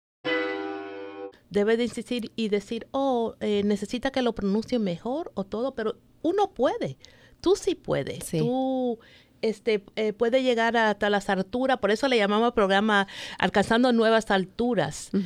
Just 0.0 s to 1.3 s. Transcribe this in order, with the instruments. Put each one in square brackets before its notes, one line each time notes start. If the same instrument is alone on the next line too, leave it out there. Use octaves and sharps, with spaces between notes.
[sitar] G2 D#4 B4